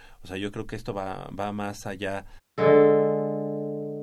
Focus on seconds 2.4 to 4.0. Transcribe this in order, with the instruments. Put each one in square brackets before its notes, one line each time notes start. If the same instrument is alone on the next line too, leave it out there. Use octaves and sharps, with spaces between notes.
[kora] D3 G#3 A4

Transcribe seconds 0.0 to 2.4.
o sea, yo creo que esto va, va más allá